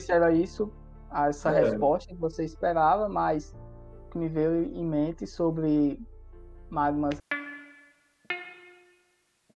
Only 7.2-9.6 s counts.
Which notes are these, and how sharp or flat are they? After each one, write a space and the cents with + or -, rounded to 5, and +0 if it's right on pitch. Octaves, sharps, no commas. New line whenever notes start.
D4 -40
F4 +35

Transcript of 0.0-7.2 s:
se era isso essa é. resposta que você esperava, mas o que me veio em mente sobre magmas